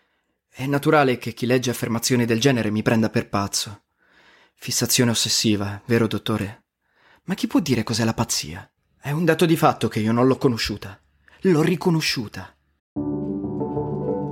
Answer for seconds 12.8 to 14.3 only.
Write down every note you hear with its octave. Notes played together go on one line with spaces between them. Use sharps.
D2 D4
G3
G3
D2
D3 A4
D2 A4
G3
B4
D3 A4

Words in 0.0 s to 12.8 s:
È naturale che chi legge affermazioni del genere mi prenda per pazzo. Fissazione ossessiva, vero dottore? Ma chi può dire cos'è la pazzia? È un dato di fatto che io non l'ho conosciuta. L'ho riconosciuta